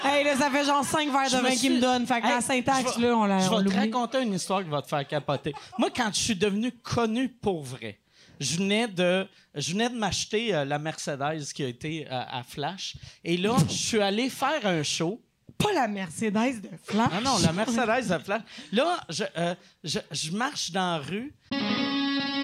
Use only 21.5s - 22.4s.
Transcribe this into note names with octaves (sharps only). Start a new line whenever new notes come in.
C#4
G#3
B3
C#4
C#4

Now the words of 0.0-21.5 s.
Hey, là, ça fait genre cinq verres de vin qu'ils me donnent. Fait que la syntaxe, là, on l'a. Je vais te raconter une histoire qui va te faire capoter. Moi, quand je suis devenu connu pour vrai, je venais de, je venais de m'acheter euh, la Mercedes qui a été euh, à Flash. Et là, je suis allé faire un show. Pas la Mercedes de Flash. Non, non, la Mercedes de Flash. Là, je, euh, je, je marche dans la rue